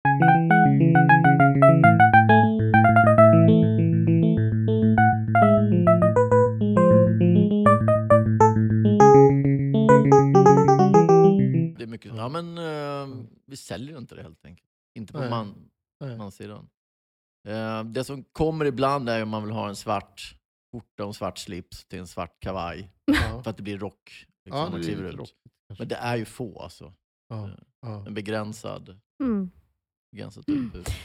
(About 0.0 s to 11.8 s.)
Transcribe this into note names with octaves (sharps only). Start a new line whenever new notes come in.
C#3 G#5
E3 F#5
G5
E3
G#3 F#5
C#3
E3
C#3 F#5
E3 G#5
C#3 F#5
C#3 F5
C#3
E5
E3
A2 F5
A2 F#5
A2 G5
A3 G#5
A3
A2
A2 G5
F5
A2
F5
A2 D#5
A2 E5
E3
A3
A2
E3
A2
E3
A3
A2
A2
A3
A2
A2 F#5
A2
A2
F5
G#3 E5
A2
F3
A2 E5
A2 D#5
A2 B4
A2 B4
A2
G#3
F3 C5
A2
A2
F3
G#3
G#3
A2 D5
A2
D#5
A2
A2 D5
A2
A2 A4
A2
A2
G#3
C#3 G#4
C#3
C#3
C#3
C#3
A3
C#3 B4
C#3
G#4
C#3
F#3 G4
G#4
C#3
A4
C#3 G4
G3 F#4
E3 G#4
E3 G4
G3
C3
E3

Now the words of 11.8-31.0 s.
det är mycket, Ja. ja. men eh, vi säljer inte det helt enkelt. Inte på Nej. man, Nej. mansidan. Eh, det som kommer ibland är om man vill ha en svart skjorta och en svart slips till en svart kavaj. Ja. För att det blir rock. Liksom, Ja, det rockigt kanske. Men det är ju få alltså. Ja, ja. En begränsad, Mm. Begränsat utbud.